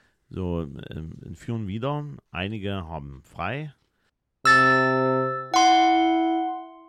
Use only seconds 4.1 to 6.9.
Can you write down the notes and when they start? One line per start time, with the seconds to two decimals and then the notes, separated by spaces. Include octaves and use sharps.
4.45 C3 E6 A6
5.54 E4 F#5 C6